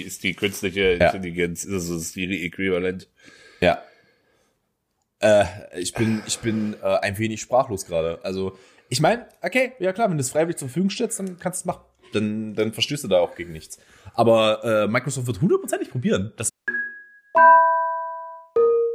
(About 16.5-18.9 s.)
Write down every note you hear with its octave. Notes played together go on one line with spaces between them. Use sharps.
G#6
E5 B5 G6
A#4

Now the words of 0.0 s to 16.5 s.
ist die künstliche ja. Intelligenz, ist, ist die Äquivalent. Ja. Äh, ich bin, ich bin äh, ein wenig sprachlos gerade. Also, ich meine, okay, ja klar, wenn du es freiwillig zur Verfügung stellst, dann kannst du es machen dann, dann verstößt du da auch gegen nichts. Aber äh, Microsoft wird hundertprozentig probieren, das